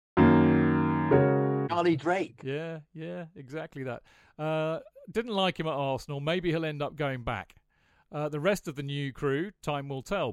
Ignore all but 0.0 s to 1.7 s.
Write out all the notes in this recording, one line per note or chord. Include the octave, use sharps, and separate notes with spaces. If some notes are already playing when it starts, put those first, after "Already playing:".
F#2 D#3 A#3
C#3 G#3 F#4 A#4 C#5